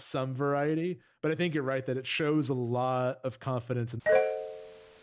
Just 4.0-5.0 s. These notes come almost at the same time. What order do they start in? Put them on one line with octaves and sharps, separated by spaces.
D#5 A4 C5 F#5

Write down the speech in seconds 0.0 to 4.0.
some variety, but I think you're right that it shows a lot of confidence in